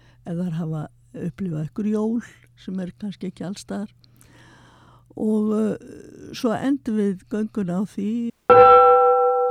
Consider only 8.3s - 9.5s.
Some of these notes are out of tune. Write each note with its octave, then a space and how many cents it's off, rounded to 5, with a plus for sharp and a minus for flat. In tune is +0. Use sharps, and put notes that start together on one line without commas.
B4 +0 G5 +0 E6 +30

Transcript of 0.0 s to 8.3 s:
eða hafa upplifað einhver jól sem er kannski ekki allstaðar og uh, svo endur við göngun á því